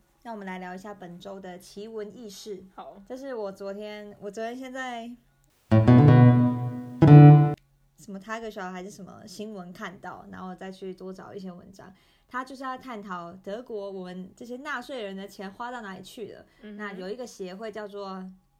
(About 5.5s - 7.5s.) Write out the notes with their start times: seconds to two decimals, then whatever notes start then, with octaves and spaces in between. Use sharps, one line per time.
5.72 A2
5.88 B2
5.98 D3
6.08 B2
7.02 E3
7.08 D3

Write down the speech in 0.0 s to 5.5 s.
那我们来聊一下本周的奇闻异事。好，这是我昨天，我昨天现在